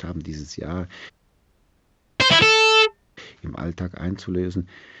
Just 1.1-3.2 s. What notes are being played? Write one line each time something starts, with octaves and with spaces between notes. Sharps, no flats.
C5
E4
A4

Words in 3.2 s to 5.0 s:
im Alltag einzulösen.